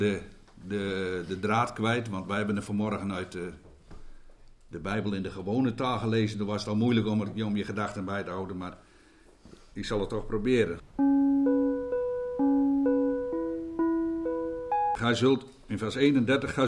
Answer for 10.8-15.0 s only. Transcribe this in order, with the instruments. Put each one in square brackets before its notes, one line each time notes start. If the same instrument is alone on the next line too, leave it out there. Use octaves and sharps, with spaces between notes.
[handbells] C#4
B4
B4
C#4
B4
E4
E4
B4
G#5